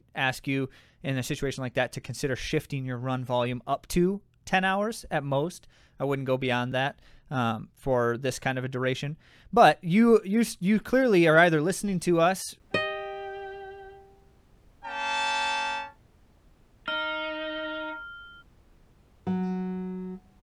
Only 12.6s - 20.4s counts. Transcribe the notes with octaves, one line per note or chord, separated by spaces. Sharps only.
G4 D#5
A#3 C#4 G5 A5
D#4 F6
F#3